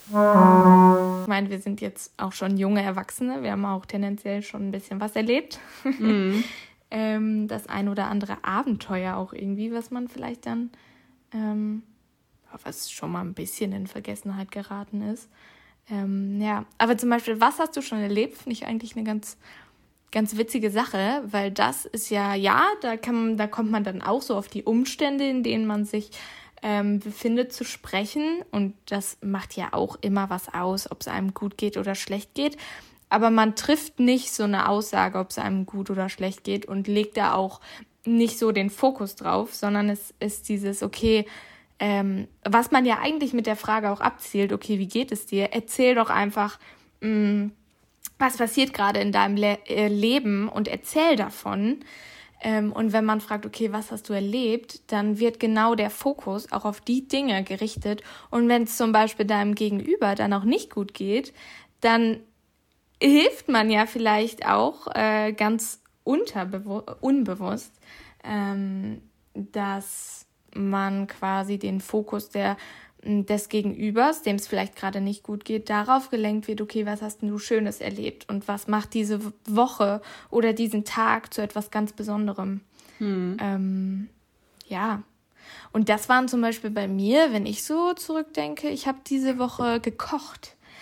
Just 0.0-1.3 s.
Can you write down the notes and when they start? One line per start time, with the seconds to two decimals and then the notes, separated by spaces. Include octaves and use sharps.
0.10 G#3
0.36 F#3
0.63 F#3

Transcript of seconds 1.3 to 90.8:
meine, wir sind jetzt auch schon junge Erwachsene, wir haben auch tendenziell schon ein bisschen was erlebt. Mhm. ähm, das ein oder andere Abenteuer auch irgendwie, was man vielleicht dann, ähm, was schon mal ein bisschen in Vergessenheit geraten ist. Ähm, ja, aber zum Beispiel, was hast du schon erlebt, finde ich eigentlich eine ganz, ganz witzige Sache, weil das ist ja, ja, da kann da kommt man dann auch so auf die Umstände, in denen man sich ähm, befindet, zu sprechen. Und das macht ja auch immer was aus, ob es einem gut geht oder schlecht geht. Aber man trifft nicht so eine Aussage, ob es einem gut oder schlecht geht und legt da auch nicht so den Fokus drauf, sondern es ist dieses, okay, ähm, was man ja eigentlich mit der Frage auch abzielt, okay, wie geht es dir? Erzähl doch einfach, mh, mm, was passiert gerade in deinem Le äh, Leben und erzähl davon. Ähm, und wenn man fragt, okay, was hast du erlebt, dann wird genau der Fokus auch auf die Dinge gerichtet. Und wenn es zum Beispiel deinem Gegenüber dann auch nicht gut geht, dann hilft man ja vielleicht auch äh, ganz unbewusst, ähm, dass man quasi den Fokus der, des Gegenübers, dem es vielleicht gerade nicht gut geht, darauf gelenkt wird, okay, was hast du Schönes erlebt und was macht diese Woche oder diesen Tag zu etwas ganz Besonderem. Hm. Ähm, ja. Und das waren zum Beispiel bei mir, wenn ich so zurückdenke, ich habe diese Woche gekocht.